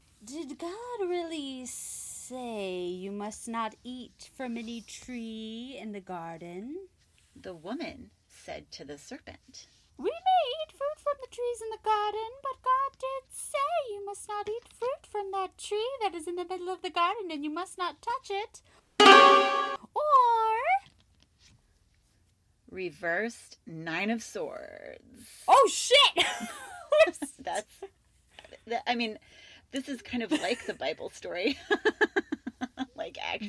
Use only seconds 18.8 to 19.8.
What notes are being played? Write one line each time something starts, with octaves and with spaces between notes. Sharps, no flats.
G#4
G4
C#5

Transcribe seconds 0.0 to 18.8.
Did God really say you must not eat from any tree in the garden? The woman said to the serpent, We may eat fruit from the trees in the garden, but God did say you must not eat fruit from that tree that is in the middle of the garden, and you must not touch it,